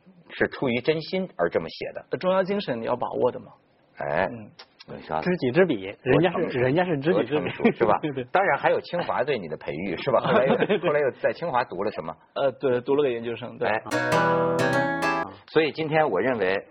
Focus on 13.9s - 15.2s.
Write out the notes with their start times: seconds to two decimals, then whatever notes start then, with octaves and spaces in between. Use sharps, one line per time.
13.91 B2 D#4 F#4 C#5 F5
14.12 E2 E3 G3 B3 F#5 B5
14.59 C3 C#5 G5
14.73 C#4
15.02 E4 G4 G#4 A5 C6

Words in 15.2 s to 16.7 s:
所以今天我认为，